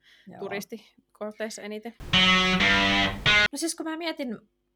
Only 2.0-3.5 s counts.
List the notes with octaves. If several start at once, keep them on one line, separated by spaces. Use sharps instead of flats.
F#3
G2
G#3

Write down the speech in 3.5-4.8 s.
No siis kun mä mietin,